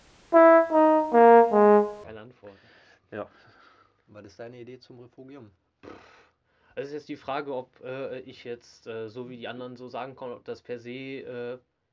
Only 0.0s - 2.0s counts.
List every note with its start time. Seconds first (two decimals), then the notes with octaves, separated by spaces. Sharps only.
0.33 E4
0.73 D#4
1.13 A#3
1.52 G#3